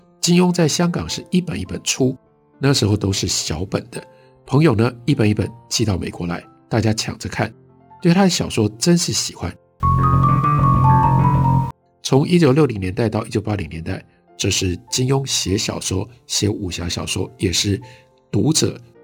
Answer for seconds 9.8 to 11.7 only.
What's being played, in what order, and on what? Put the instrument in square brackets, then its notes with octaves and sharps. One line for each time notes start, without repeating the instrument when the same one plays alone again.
[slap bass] F1 [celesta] C#6
[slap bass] F2
[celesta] D#6
[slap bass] F1
[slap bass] D3 [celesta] D6
[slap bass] D3 [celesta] D6
[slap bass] F1
[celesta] C#6
[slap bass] F1
[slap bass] F2 [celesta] A5
[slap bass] F1 [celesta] A#5
[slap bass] D3
[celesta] B5
[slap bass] F1
[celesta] A#5